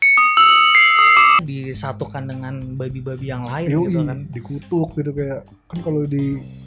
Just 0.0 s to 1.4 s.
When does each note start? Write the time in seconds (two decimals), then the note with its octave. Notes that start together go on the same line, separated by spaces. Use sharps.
0.02 C#7
0.17 D#6
0.37 E6
0.75 C7
0.99 D#6
1.17 D6